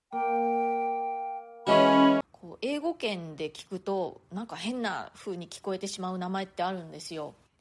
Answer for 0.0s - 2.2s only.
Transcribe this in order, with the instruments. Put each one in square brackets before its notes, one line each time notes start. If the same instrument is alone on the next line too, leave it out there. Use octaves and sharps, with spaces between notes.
[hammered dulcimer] A#3 [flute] G5
[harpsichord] E3 G#3 F#4 [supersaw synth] C#4 [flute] B5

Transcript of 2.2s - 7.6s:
こう英語圏で聞くとなんか変な風に聞こえてしまう名前ってあるんですよ。